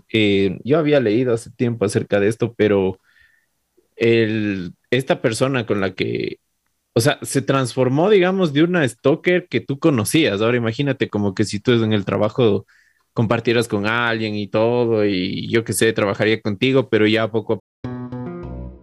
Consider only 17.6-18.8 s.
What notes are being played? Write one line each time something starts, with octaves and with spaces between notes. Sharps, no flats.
B2
B2
F3
B1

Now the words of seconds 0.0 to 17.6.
Eh, yo había leído hace tiempo acerca de esto, pero esta persona con la que, o sea, se transformó, digamos, de una stalker que tú conocías. Ahora imagínate como que si tú en el trabajo compartieras con alguien y todo, y yo qué sé, trabajaría contigo, pero ya poco a